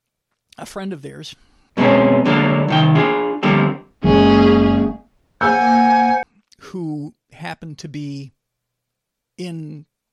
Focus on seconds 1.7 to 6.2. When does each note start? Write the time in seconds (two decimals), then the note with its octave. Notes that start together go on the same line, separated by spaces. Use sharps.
1.77 F#2 B2 G#3 A3 C4 C#4
2.25 D3 F#3 G#3 A#3 D4
2.68 C2 D#3 G5
2.95 D4 F4 G#4
3.43 D3 F3 G3 A#3 C4
4.04 F#1 G#3 A#3 C#4 G#4
5.41 A#3 C5 F#5 G#5 E6 G6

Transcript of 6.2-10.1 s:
who happened to be in